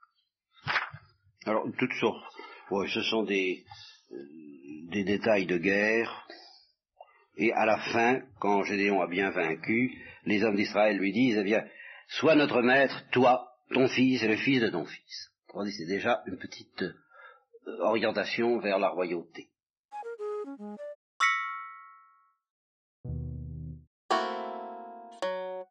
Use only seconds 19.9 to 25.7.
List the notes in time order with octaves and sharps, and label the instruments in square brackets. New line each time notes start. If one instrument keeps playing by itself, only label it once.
[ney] G#5
A#4
G#4
C#4
G#3
D5
[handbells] C#6 E6 F6 A#6 B6 C#7
[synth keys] D#2 B2
[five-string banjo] A3 A#3 C4 E4 F#4
F#3